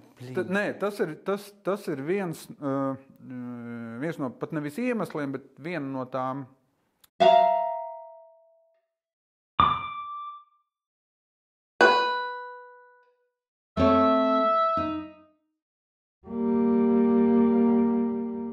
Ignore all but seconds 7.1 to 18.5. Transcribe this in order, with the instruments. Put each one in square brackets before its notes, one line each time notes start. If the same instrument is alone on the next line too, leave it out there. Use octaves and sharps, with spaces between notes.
[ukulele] E5 F5 A#5
[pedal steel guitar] D6
[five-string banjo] B4
[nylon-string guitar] A3 C4 C#5 [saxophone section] E5
[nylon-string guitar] D#4
[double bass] G3 A#3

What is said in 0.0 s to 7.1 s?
Ta, nē, tas ir, tas, tas ir viens, uh, viens no pat nevis iemesliem, bet viena no tām